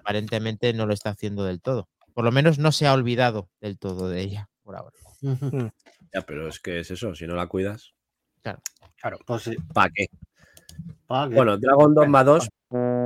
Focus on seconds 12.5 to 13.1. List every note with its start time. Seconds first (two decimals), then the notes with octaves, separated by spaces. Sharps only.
12.74 B2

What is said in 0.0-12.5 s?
aparentemente no lo está haciendo del todo. Por lo menos no se ha olvidado del todo de ella por ahora. Ya, pero es que es eso, si no la cuidas, Pues sí. ¿para qué? Bueno, Dragon Dogma 2,